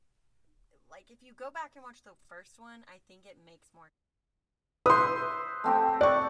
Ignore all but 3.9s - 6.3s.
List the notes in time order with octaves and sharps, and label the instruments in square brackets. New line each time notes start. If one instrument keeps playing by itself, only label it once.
[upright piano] B4 C6 [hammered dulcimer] C5 E5 [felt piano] D#6
[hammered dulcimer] A3 C4 G4
[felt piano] D5 C#6 [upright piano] F#6